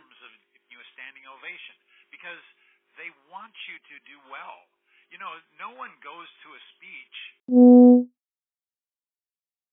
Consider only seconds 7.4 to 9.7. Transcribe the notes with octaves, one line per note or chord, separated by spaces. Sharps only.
B3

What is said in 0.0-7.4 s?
terms of you know standing ovation because they want you to do well. You know, no one goes to a speech